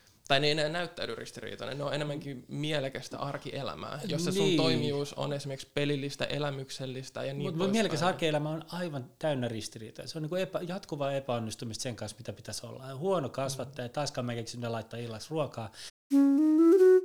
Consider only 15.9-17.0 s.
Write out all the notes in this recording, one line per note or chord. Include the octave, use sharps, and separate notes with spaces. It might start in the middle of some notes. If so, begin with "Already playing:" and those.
C#4
D#4
E4
G4
F#4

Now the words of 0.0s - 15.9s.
tai ne ei enää näyttäydy ristiriitainen, ne on enemmänkin mielekästä arkielämää, jossa niin. sun toimijuus on esimerkiksi pelillistä, elämyksellistä ja niin Mutta mielekäs arkielämä on aivan täynnä ristiriitoja. Se on niin epä, jatkuvaa epäonnistumista sen kanssa, mitä pitäisi olla. Huono kasvattaja, mm. taaskaan mä keksin laittaa illaksi ruokaa.